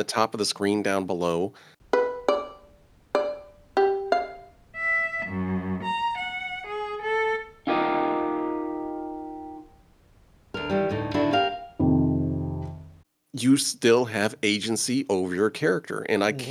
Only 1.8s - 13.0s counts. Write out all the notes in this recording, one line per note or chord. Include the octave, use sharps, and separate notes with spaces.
B4
D5
D5
G4
F5
E5
F#2
A#5
F#5
G#4
A4
D#4 F4 G4 A#4 D#5
D2 A#4
D#3 E3 G3
D2 A2 D#4
A2 D3 D#3 D4 E4 F#4
G4 A#4 F5
F2 C3 D#3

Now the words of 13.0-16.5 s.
you still have agency over your character and i mm-hmm.